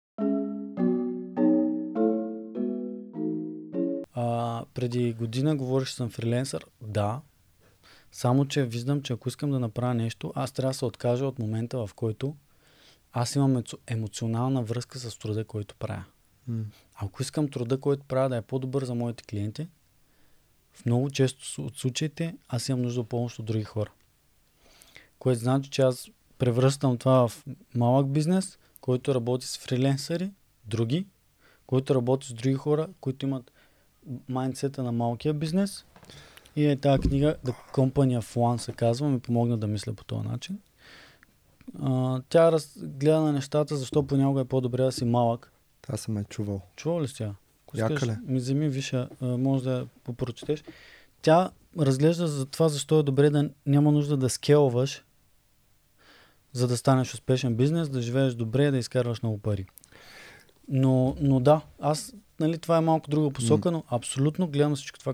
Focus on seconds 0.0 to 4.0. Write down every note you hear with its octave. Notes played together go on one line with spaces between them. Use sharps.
G#3 C#4 G#4
F#3 B3 F#4
F#3 B3 D#4 G#4 C#5
A3 E4 A4 C#5
G#3 B3 F#4 B4
E3 A3 D#4 F#4 A4
F#3 C#4 E4 G#4 C#5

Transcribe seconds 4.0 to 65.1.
А, преди година говориш, че съм фриленсър. Да. Само, че виждам, че ако искам да направя нещо, аз трябва да се откажа от момента, в който аз имам емоционална връзка с труда, който правя. М. Ако искам труда, който правя да е по-добър за моите клиенти, в много често от случаите аз имам нужда от помощ от други хора. Което значи, че аз превръщам това в малък бизнес, който работи с фриленсъри, други, който работи с други хора, които имат майндсета на малкия бизнес. И е тази книга The Company of One се казва, ми помогна да мисля по този начин. А, тя раз, гледа на нещата, защо понякога е по-добре да си малък, Това съм е чувал. Чува ли си я? Яка искаш, ми вземи, виша, може да я попрочетеш. Тя разглежда за това, защо е добре да няма нужда да скелваш, за да станеш успешен бизнес, да живееш добре, да изкарваш много пари. Но, но да, аз, нали, това е малко друга посока, но абсолютно гледам всичко това